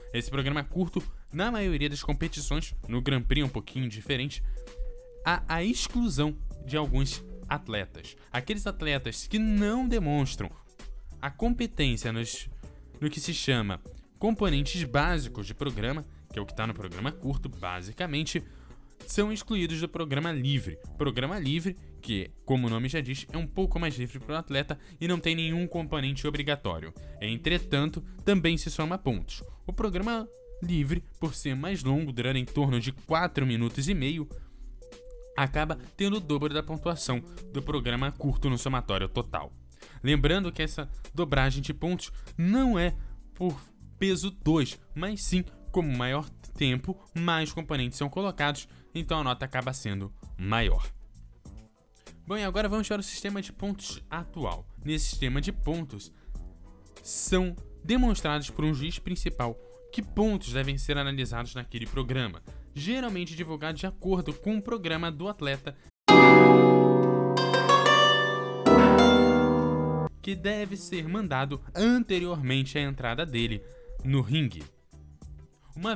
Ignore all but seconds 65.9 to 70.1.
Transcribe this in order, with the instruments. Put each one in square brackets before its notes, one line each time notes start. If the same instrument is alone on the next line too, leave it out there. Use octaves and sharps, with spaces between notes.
[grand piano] C#3 F#3 B3 D#4 G4 [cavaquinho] G#4
[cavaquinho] C5
C5
C#5
D5
[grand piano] D#2 D#3 G3 B3 [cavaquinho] E5
[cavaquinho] F5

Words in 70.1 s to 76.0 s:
que deve ser mandado anteriormente à entrada dele no ringue. Uma